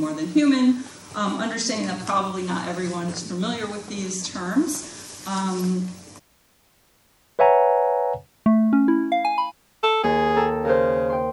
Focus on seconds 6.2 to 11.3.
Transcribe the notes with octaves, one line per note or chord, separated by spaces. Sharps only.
B4 C#5 E5 F#5 G#5 A#5
A3
C#4
E4
F5
G#5
B5
A4
D#2 G#4
A4 G5 A#5
C#3 A#4 C5
G5 C6